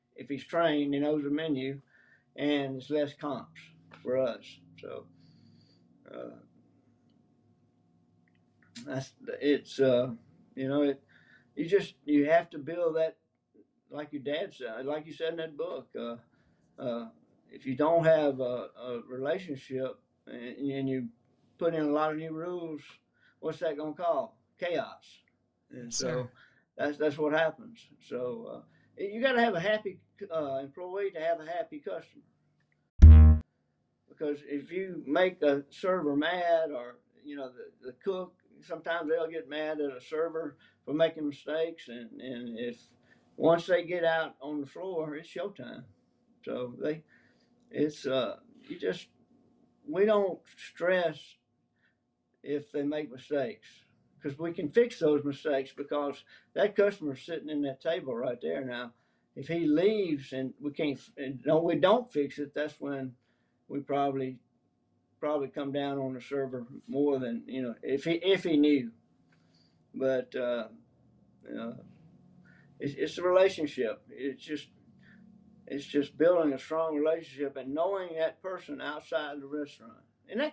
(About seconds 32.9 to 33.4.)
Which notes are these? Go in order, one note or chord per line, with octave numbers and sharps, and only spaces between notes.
D#2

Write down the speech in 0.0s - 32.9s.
if he's trained, he knows the menu, and it's less comps for us. So, uh, that's it's uh, you know it you just you have to build that like your dad said, like you said in that book, uh, uh, if you don't have a, a relationship and, and, you put in a lot of new rules, what's that going to call? Chaos. And so that's that's what happens. So uh, you got to have a happy uh, employee to have a happy customer.